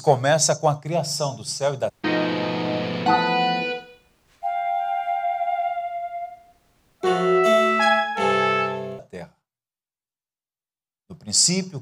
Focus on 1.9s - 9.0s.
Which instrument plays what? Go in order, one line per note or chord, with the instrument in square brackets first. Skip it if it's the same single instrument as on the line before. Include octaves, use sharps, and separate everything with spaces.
[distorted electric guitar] G#2 B2 [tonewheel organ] F3 A3 B3 [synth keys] D#4 [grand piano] F4
[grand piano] E3 A5 D#6 [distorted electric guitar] B4 [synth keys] F#5
[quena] F5 [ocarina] G5
[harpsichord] F#2 F3 [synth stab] F#4 [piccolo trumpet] E5
[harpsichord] A3 E4
[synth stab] G#5 G#6
[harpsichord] G2 C3 [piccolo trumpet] A4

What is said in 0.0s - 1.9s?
começa com a criação do céu e da